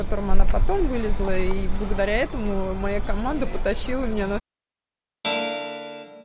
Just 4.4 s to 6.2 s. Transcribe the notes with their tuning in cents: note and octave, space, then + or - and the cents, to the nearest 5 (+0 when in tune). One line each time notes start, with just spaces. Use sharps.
D3 +0 A#3 -20 E4 +5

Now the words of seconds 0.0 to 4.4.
котором она потом вылезла. И благодаря этому моя команда потащила меня на